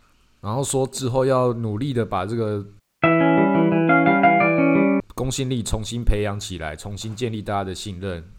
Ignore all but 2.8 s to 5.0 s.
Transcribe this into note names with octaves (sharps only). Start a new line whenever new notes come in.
E3 E5
C#4
G3
E3
E3
C#4 F5
G3 F5
E3 F5
E3 D5
C#4
G3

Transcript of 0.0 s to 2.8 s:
然后说之后要努力的把这个